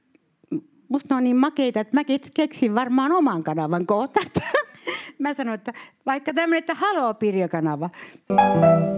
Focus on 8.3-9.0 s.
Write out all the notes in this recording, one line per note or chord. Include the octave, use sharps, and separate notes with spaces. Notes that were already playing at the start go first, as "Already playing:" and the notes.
Already playing: G3 B3
G#5
E3
E5